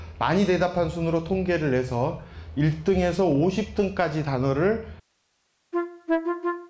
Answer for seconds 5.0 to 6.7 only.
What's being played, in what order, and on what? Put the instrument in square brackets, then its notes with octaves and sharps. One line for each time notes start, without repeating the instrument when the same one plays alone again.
[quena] F4
E4
F4
F4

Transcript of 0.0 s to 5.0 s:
많이 대답한 순으로 통계를 내서 1등에서 50등까지 단어를